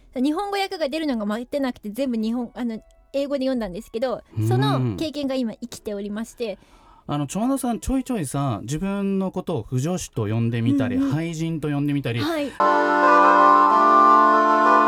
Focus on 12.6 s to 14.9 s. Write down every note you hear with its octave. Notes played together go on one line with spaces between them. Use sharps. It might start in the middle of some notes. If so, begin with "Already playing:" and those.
Already playing: G3 D4 F4 A4
C5
G4 B4
A4 C5
G4
A4
A3 D4 F4 G4
A4
A4
G4 B4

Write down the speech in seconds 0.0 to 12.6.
日本語訳が出るのが待ってなくて全部日本あの英語で読んだんですけどその経験が今生きておりまして。あのちょまださんちょいちょいさ自分のことを不女子と呼んでみたり、廃人と呼んでみたり、はい。